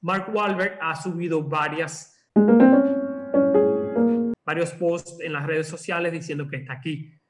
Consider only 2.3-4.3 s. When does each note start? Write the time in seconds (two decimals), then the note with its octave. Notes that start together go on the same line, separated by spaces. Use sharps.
2.36 G#3
2.48 A#3
2.60 C4
2.72 C#4
3.34 C#4
3.54 G#4
3.96 A#3